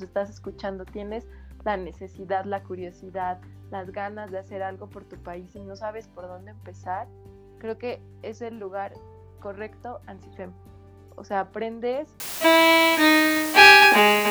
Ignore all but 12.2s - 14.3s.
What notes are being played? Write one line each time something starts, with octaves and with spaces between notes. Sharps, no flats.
E4
D#4
G4 G#5
G#3